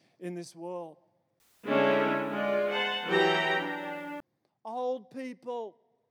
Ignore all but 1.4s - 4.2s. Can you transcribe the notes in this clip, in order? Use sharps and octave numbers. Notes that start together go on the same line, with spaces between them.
D3 G#3 A3 C#4 D4 E4
G#3 F4 D5
C5 F#5 A5
E3 F#3 E4 G4 G5 A#5
D4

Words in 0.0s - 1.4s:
in this world.